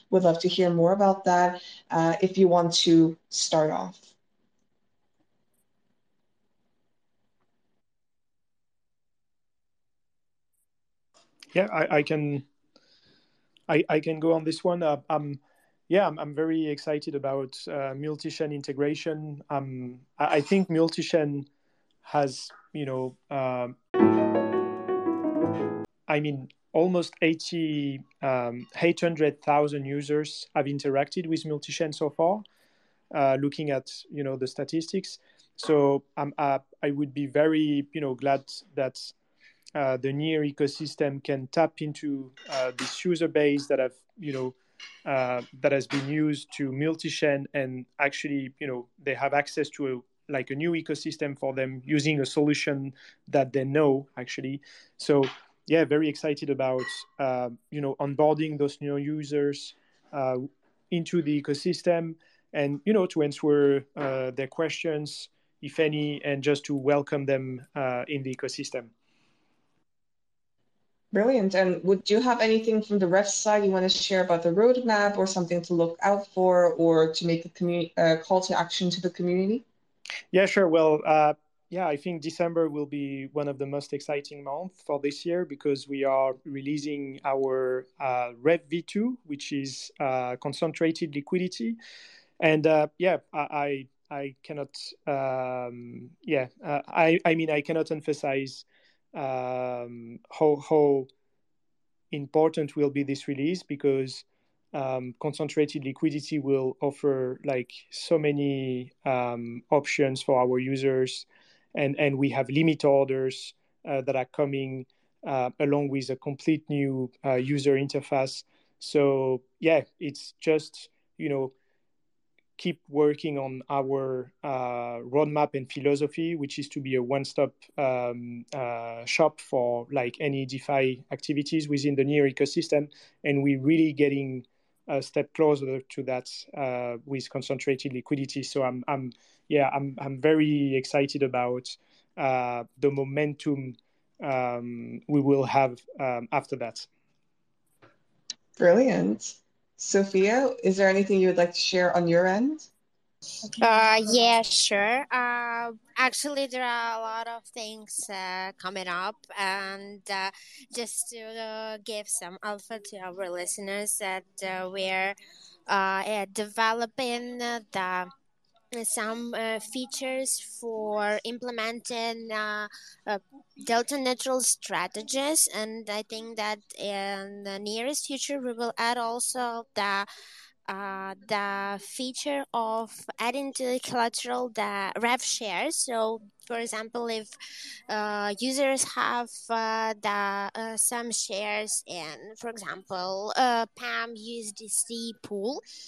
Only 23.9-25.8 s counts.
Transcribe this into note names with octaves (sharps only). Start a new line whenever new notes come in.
F#4
A2 F#3 A3 E4
D#5
C#5
F#4
F#4
E4
D#4
D#4
A2 E3 B3 E4
G#4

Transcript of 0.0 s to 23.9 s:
Would love to hear more about that. Uh, if you want to start off. yeah, I, I can I, I can go on this one. Uh, I'm yeah, I'm, I'm very excited about uh, multi-chain integration. Um, I, I think multi-chain has you know uh,